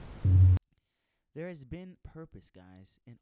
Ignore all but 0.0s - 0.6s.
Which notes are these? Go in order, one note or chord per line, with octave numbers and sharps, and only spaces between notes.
F#2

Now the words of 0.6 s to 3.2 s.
There has been purpose, guys, in